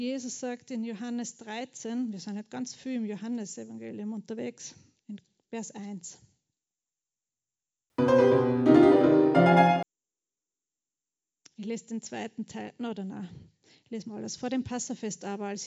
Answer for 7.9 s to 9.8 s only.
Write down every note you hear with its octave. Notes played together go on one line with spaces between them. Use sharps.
B2 B4
C5
G4 B4
B2
C3 D#3 D#4 G4
D4 F4
D#4 G4
B4 D5
C3 D#3
C3 F3 D5 F5
F5 G#5
F5 G#5